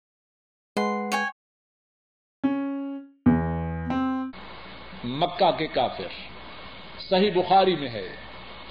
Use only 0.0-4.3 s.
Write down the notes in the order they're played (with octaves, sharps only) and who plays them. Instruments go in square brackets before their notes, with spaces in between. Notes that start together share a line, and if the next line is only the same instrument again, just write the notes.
[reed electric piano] G#3 B4 F#5 [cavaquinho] C6
[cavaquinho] C#5 G5 G#5
[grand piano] C#4
E2
C4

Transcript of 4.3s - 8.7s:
مکہ کے کافر۔ صحیح بخاری میں ہے۔